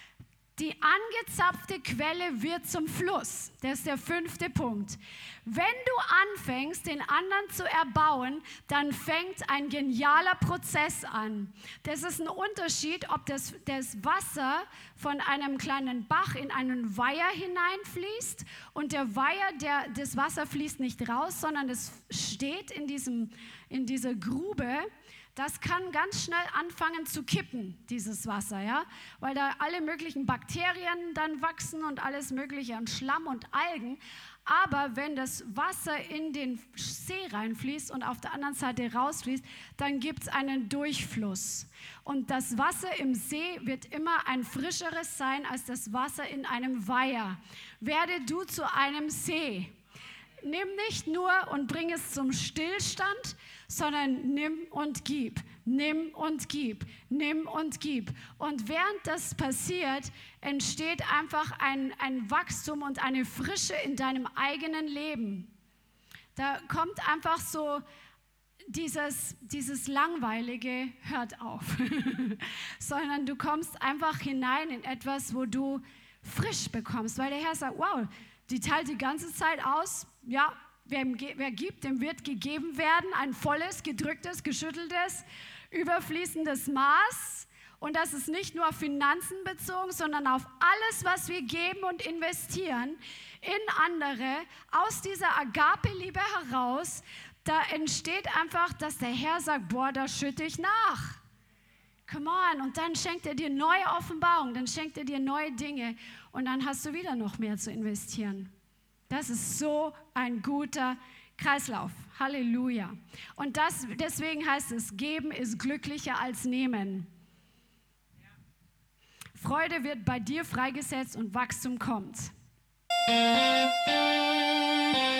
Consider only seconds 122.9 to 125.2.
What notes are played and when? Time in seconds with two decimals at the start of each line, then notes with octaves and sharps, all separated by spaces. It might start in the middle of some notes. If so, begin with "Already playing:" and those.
Already playing: F5
123.08 A#3
123.35 C4
123.88 D4 G5
124.94 C4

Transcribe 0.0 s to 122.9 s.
Die angezapfte Quelle wird zum Fluss. Das ist der fünfte Punkt. Wenn du anfängst, den anderen zu erbauen, dann fängt ein genialer Prozess an. Das ist ein Unterschied, ob das, das Wasser von einem kleinen Bach in einen Weiher hineinfließt und der Weiher, der, das Wasser fließt nicht raus, sondern es steht in, diesem, in dieser Grube das kann ganz schnell anfangen zu kippen, dieses Wasser, ja, weil da alle möglichen Bakterien dann wachsen und alles mögliche an Schlamm und Algen. Aber wenn das Wasser in den See reinfließt und auf der anderen Seite rausfließt, dann gibt es einen Durchfluss. Und das Wasser im See wird immer ein frischeres sein als das Wasser in einem Weiher. Werde du zu einem See. Nimm nicht nur und bring es zum Stillstand, sondern nimm und gib, nimm und gib, nimm und gib. Und während das passiert, entsteht einfach ein, ein Wachstum und eine Frische in deinem eigenen Leben. Da kommt einfach so dieses, dieses langweilige hört auf, sondern du kommst einfach hinein in etwas, wo du frisch bekommst, weil der Herr sagt, wow, die teilt die ganze Zeit aus, ja, Wer, wer, gibt, dem wird gegeben werden ein volles, gedrücktes, geschütteltes, überfließendes Maß. Und das ist nicht nur auf Finanzen bezogen, sondern auf alles, was wir geben und investieren in andere, aus dieser Agape-Liebe heraus. Da entsteht einfach, dass der Herr sagt, boah, da schütte ich nach. Come on. Und dann schenkt er dir neue Offenbarungen, dann schenkt er dir neue Dinge und dann hast du wieder noch mehr zu investieren. Das ist so ein guter Kreislauf. Halleluja. Und das, deswegen heißt es, geben ist glücklicher als nehmen. Freude wird bei dir freigesetzt und Wachstum kommt.